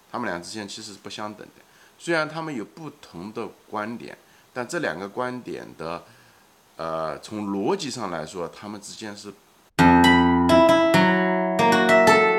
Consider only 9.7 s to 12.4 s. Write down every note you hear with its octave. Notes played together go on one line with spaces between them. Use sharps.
F2
B5
E4
E4
F#3
A#3
F#4
E5
A4